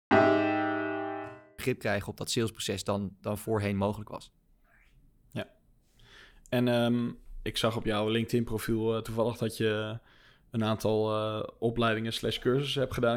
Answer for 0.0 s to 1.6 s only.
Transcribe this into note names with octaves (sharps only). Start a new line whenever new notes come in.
G#2 G4 E5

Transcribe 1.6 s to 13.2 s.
grip krijgen op dat salesproces dan, dan voorheen mogelijk was. Ja. En um, ik zag op jouw LinkedIn-profiel uh, toevallig dat je een aantal uh, opleidingen slash cursussen hebt gedaan.